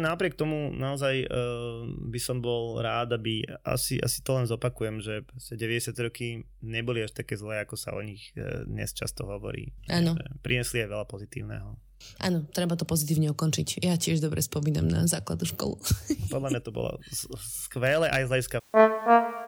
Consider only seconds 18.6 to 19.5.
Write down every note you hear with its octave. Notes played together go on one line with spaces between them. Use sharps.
A3
A#3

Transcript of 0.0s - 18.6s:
napriek tomu naozaj uh, by som bol rád, aby asi, asi to len zopakujem, že 90 roky neboli až také zlé, ako sa o nich uh, dnes často hovorí. Áno. Prinesli aj veľa pozitívneho. Áno, treba to pozitívne ukončiť. Ja tiež dobre spomínam na základnú školu. Podľa mňa to bolo skvelé aj z hľadiska